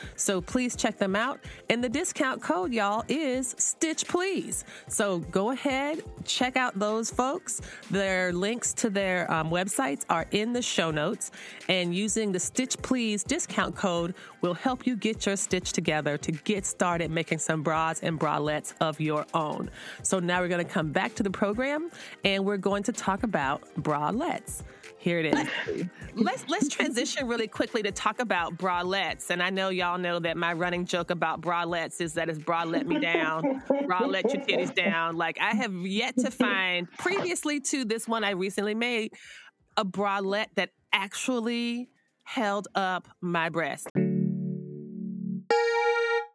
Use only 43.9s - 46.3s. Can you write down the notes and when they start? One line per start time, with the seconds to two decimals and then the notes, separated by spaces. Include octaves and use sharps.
43.95 D3 F#3 A3
45.50 A#4 G#5